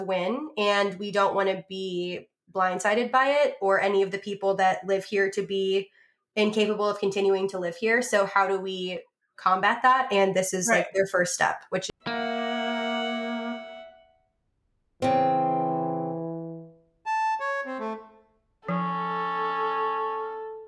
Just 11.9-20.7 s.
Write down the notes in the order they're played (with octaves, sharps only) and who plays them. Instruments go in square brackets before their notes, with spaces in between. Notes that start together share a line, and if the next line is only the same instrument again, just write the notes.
[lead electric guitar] A#3 [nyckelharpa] E5 F#5
[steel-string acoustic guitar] C#3 C4 [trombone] E3
[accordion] A5
C#5
C4
A3
[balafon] F3 [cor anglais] C#4 [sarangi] A4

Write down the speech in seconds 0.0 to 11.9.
when, and we don't want to be blindsided by it or any of the people that live here to be incapable of continuing to live here. So how do we combat that? And this is right. like their first step, which